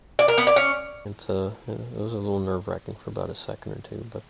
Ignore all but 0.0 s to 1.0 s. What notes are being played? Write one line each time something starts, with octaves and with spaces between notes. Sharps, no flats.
D5
A#4
B3
D5
C#4